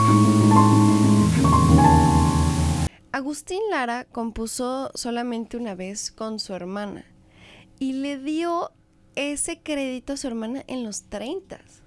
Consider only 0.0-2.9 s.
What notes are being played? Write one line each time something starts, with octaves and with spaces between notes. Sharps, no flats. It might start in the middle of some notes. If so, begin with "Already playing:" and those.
Already playing: A2 C#6
G#3 D#4
A2
G#3 D#4
A5
A2 C6
G#3 D#4
A2
G#3 D#4
E1
D#2 C#3
C#6
E1 C6
D#2 C#3
G#5
A5